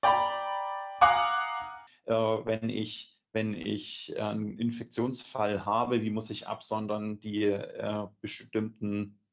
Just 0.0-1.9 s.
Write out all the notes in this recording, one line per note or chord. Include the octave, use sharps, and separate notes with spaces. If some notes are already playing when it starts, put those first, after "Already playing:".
D5 G5 A#5 B5
F5 F#5 G#5 A#5 D6 D#6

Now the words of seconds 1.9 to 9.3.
äh, wenn ich, wenn ich einen Infektionsfall habe, wie muss ich absondern, die äh, bestimmten